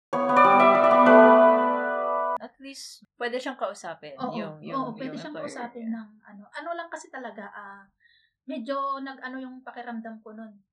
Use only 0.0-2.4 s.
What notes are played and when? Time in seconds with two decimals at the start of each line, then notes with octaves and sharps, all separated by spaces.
0.13 B3 C#5
0.29 B3
0.36 D5
0.44 G3
0.60 G3 E5
0.75 G3
0.84 D5
0.91 B3
1.06 A3 B4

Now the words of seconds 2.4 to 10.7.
At least, pwede siyang kausapin. Oo, yung, yung, oo, pwede yung siyang employer. kausapin ng ano. Ano lang kasi talaga, ah, medyo nag-ano yung pakiramdam ko nun.